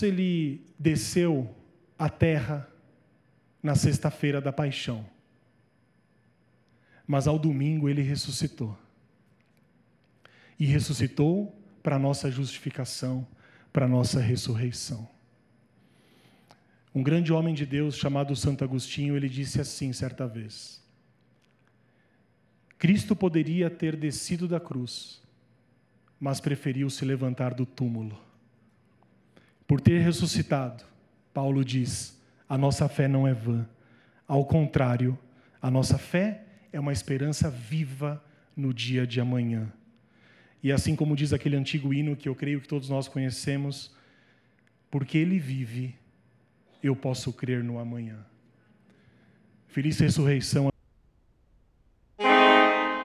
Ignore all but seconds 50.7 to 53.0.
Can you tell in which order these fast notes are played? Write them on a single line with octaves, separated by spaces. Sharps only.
G#3 C4 A3 D#4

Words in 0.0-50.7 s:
ele desceu à terra na sexta-feira da paixão. Mas ao domingo ele ressuscitou. E ressuscitou para nossa justificação, para nossa ressurreição. Um grande homem de Deus chamado Santo Agostinho, ele disse assim certa vez: Cristo poderia ter descido da cruz, mas preferiu se levantar do túmulo. Por ter ressuscitado, Paulo diz: a nossa fé não é vã. Ao contrário, a nossa fé é uma esperança viva no dia de amanhã. E assim como diz aquele antigo hino que eu creio que todos nós conhecemos, porque ele vive, eu posso crer no amanhã. Feliz ressurreição